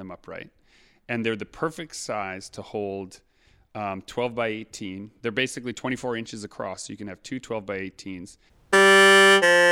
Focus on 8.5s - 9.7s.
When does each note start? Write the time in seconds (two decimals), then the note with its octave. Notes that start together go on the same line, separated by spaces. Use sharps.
8.73 G3
9.43 F3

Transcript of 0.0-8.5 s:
them upright, and they're the perfect size to hold um, 12 by 18. They're basically 24 inches across, so you can have two 12 by 18s,